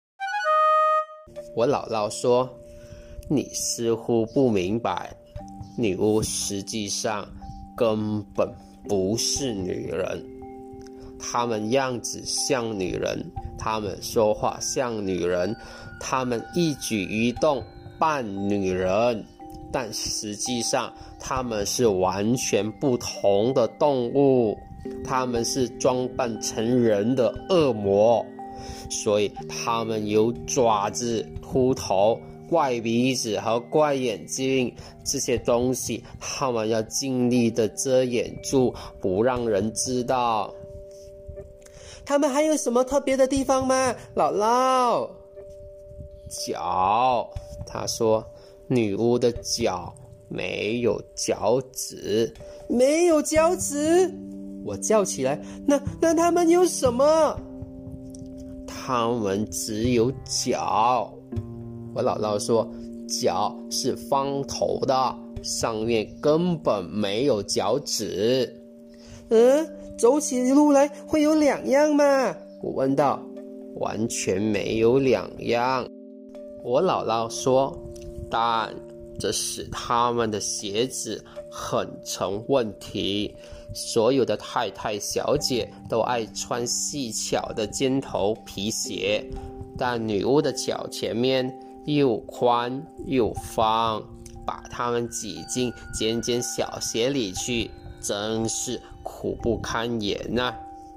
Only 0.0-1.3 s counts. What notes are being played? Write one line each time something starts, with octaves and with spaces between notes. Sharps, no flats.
G5
F#6
G#5
F#6
D#5